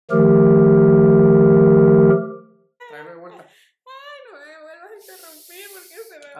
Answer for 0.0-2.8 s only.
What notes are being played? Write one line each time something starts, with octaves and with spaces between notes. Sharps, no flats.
D#3 F3 A3 G4 A#4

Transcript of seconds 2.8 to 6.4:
Tráelo de vuelta. No me vuelvas a interrumpir porque se me va.